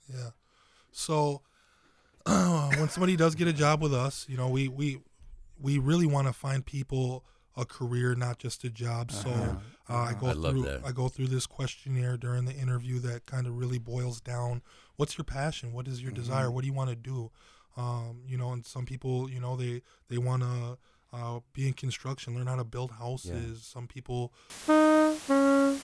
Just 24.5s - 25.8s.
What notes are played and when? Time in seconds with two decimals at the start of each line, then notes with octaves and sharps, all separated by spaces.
24.69 D#4
25.30 C#4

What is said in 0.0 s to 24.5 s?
Yeah. So when somebody does get a job with us, you know, we we we really want to find people a career, not just a job. So uh, I go I through that. I go through this questionnaire during the interview that kind of really boils down what's your passion, what is your desire, what do you want to do. Um, you know, and some people, you know, they they want to uh, be in construction, learn how to build houses. Some people,